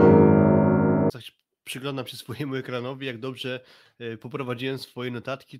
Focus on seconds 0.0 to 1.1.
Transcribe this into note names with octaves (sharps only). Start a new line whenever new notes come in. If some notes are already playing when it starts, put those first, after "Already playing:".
Already playing: G#1 F#2 D#3 G#3 A#4